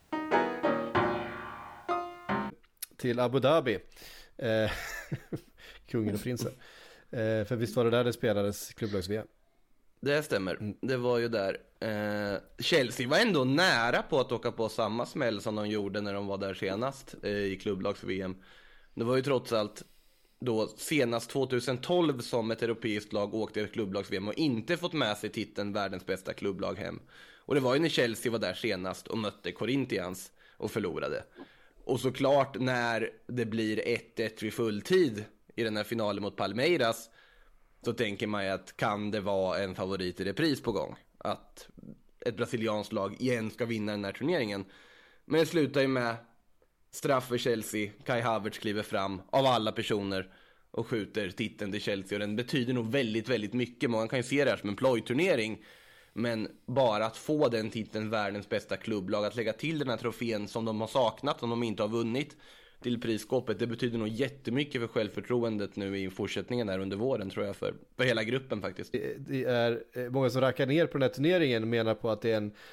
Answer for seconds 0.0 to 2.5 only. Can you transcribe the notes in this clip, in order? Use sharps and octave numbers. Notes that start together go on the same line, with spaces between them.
D#4
D#3 B3 E4 F#4 G#4 A#4
A#2 D#3 C#4 D#4
A1 D2 B2 F3
F4 D#6
C#2 C3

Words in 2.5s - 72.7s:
till Abu Dhabi. Eh, kungen och prinsen. Eh, för visst var det där det spelades klubblags-VM? Det stämmer, mm. det var ju där. Eh, Chelsea var ändå nära på att åka på samma smäll som de gjorde när de var där senast eh, i klubblags-VM. Det var ju trots allt då senast 2012 som ett europeiskt lag åkte ett klubblags-VM och inte fått med sig titeln världens bästa klubblag hem. Och det var ju när Chelsea var där senast och mötte Corinthians och förlorade. Och såklart när det blir 1-1 vid fulltid i den här finalen mot Palmeiras så tänker man ju att kan det vara en favorit i repris på gång? Att ett brasilianskt lag igen ska vinna den här turneringen. Men det slutar ju med straff för Chelsea, Kai Havertz kliver fram av alla personer och skjuter titeln till Chelsea och den betyder nog väldigt, väldigt mycket. Många kan ju se det här som en plojturnering. Men bara att få den titeln, världens bästa klubblag, att lägga till den här trofén som de har saknat, som de inte har vunnit till prisskåpet. Det betyder nog jättemycket för självförtroendet nu i fortsättningen här under våren tror jag för, för hela gruppen faktiskt. Det är eh, många som rackar ner på den här turneringen och menar på att det är en